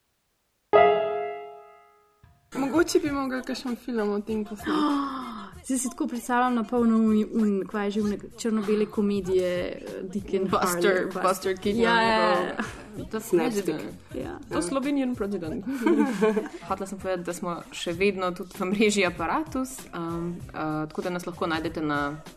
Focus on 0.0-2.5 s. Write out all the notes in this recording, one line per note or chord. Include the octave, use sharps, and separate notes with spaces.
G#4 E5 F5